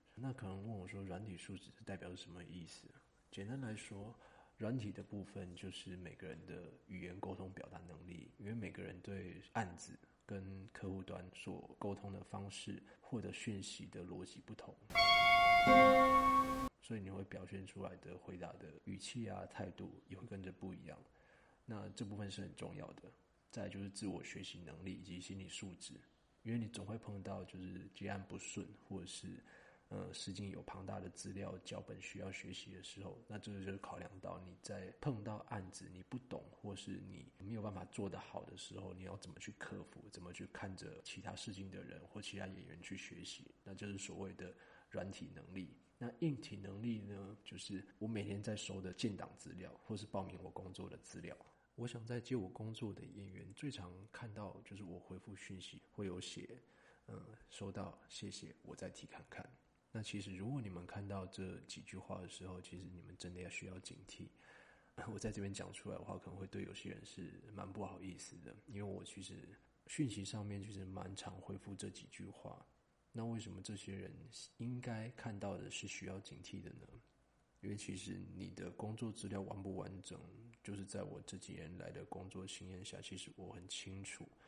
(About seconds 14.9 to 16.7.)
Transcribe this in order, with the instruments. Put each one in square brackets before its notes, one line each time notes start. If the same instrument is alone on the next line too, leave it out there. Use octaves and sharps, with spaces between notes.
[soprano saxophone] F5 [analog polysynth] C#6
[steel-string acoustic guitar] C4